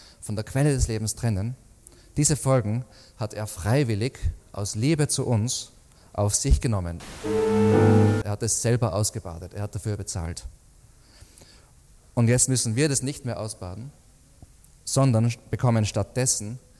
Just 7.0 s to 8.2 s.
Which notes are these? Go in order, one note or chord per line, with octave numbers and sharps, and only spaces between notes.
G#2 A4
A#2 D#3 B3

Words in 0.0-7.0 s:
von der Quelle des Lebens trennen, diese Folgen hat er freiwillig aus Liebe zu uns auf sich genommen.